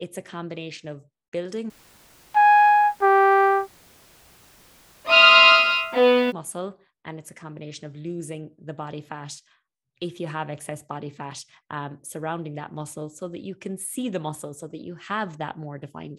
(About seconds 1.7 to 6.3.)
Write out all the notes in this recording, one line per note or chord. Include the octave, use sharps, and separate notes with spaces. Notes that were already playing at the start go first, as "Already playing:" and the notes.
G#5
G4
E5 C6 D#6 F6
B3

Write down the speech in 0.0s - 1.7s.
it's a combination of building